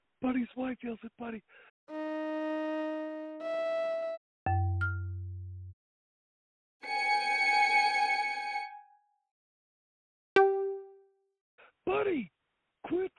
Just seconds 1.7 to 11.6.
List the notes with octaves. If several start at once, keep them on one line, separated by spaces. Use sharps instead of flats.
D#4
E5
F#2
F6
G5 G#5 C#7
G4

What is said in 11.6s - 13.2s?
Buddy, quit